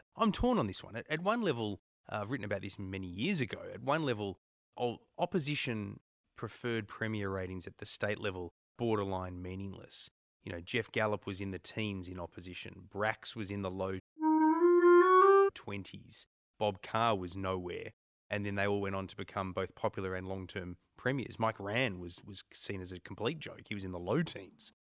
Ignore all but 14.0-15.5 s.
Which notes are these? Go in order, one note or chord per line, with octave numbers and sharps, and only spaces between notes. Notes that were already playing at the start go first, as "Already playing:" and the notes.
D#4
D#4
E4
F4
F4
F#4
G4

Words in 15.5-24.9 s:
20s. Bob Carr was nowhere. And then they all went on to become both popular and long term premiers. Mike Rann was, was seen as a complete joke. He was in the low teens